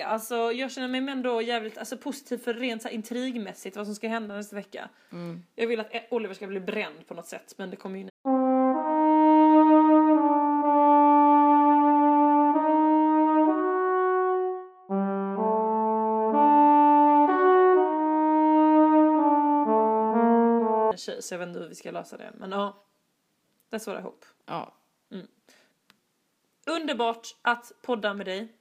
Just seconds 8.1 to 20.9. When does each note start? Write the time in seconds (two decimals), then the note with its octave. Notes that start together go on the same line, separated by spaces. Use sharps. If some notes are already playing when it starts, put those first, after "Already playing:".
8.26 C4
8.74 D#4
10.15 D4
10.63 D4
12.54 D#4
13.48 F#4
14.90 G3
15.38 A3
16.33 D4
17.28 F#4
17.76 D#4
19.18 D4
19.65 A3
20.12 A#3
20.60 A3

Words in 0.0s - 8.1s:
Alltså, jag känner mig ändå jävligt alltså, positiv för rent så här, intrigmässigt vad som ska hända nästa vecka. Mm. Jag vill att Oliver ska bli bränd på något sätt men det kommer ju in